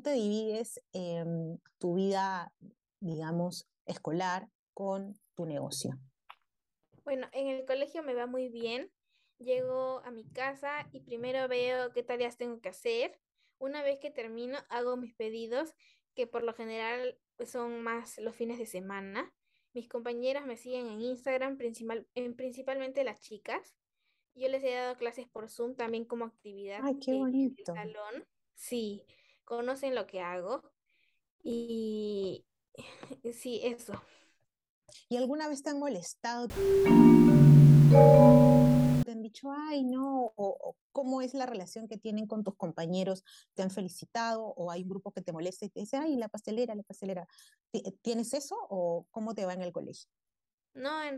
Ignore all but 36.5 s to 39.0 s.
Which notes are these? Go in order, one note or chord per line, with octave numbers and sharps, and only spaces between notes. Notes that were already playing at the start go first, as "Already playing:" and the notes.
G4
E3 F#3 A#3 B3 D4 F4
D3
A#4 C#5 D5 G#5
B3